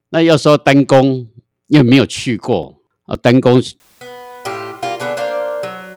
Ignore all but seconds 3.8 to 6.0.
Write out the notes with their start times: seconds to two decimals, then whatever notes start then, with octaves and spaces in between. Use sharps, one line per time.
4.01 B3
4.45 A2 F4 G4
4.82 G3 A#3 F4 F5
5.00 D3 B3 D4 G#4
5.17 A#3 D4 C5 F5
5.63 F#3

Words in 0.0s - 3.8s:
那要说单攻，因为没有去过啊，单攻